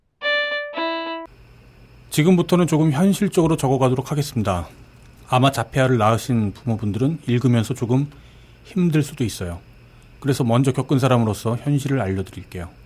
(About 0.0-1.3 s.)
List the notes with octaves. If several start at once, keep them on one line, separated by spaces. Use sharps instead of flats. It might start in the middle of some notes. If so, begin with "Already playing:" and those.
D5
E4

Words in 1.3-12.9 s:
지금부터는 조금 현실적으로 적어가도록 하겠습니다. 아마 자폐아를 낳으신 부모분들은 읽으면서 조금 힘들 수도 있어요. 그래서 먼저 겪은 사람으로서 현실을 알려드릴게요.